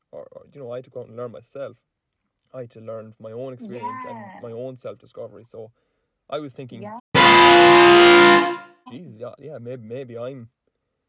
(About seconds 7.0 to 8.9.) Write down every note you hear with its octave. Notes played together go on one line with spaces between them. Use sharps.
F4 B4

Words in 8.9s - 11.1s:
Jesus, yeah, yeah, maybe, maybe I'm,